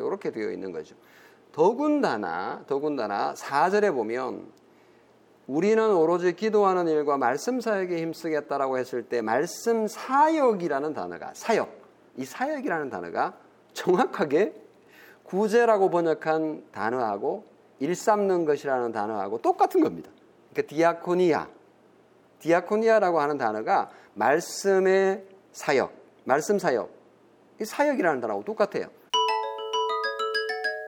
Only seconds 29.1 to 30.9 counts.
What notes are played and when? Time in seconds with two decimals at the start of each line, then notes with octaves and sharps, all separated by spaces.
29.14 A4 B5
29.28 E5 A5
29.43 C#5
29.58 A4
29.73 A4 B5
29.89 E5 D#6
30.04 C#5 G#6
30.19 A4 E6
30.34 A4 G#6
30.49 F#5 A6
30.64 D#5 G#6